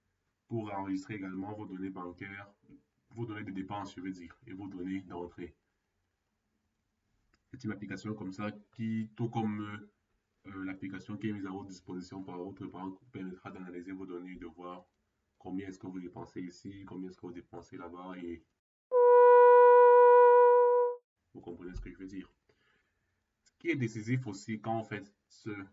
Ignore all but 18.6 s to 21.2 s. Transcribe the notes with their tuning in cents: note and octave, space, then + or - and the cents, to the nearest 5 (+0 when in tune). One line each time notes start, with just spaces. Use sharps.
B4 -20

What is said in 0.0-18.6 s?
pour enregistrer également vos données bancaires, vos données de dépenses, je veux dire, et vos données d'entrée. C'est une application comme ça qui, tout comme euh, l'application qui est mise à votre disposition par votre banque, vous permettra d'analyser vos données, de voir combien est-ce que vous dépensez ici, combien est-ce que vous dépensez là-bas, et